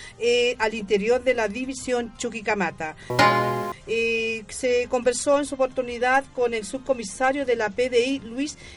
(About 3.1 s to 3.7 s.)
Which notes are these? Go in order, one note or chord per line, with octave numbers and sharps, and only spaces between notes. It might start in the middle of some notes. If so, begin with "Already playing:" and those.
Already playing: B2
G#3 F4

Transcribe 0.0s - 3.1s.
eh, al interior de la división Chuquicamata.